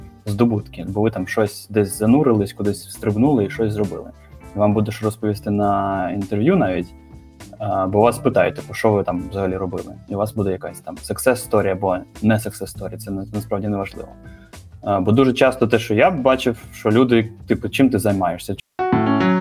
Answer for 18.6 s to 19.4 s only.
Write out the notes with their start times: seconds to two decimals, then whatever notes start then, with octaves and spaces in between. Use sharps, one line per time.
18.79 F#4
18.93 A2
19.06 C#4
19.20 F#3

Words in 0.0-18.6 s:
здобутки, бо ви там щось десь занурились, кудись встрибнули і щось зробили. І вам буде що розповісти на інтерв'ю навіть. А, Бо вас питають, типу, що ви там взагалі робили, і у вас буде якась там success story або не success story, це на- насправді не важливо. Бо дуже часто те, що я бачив, що люди, типу, чим ти займаєшся?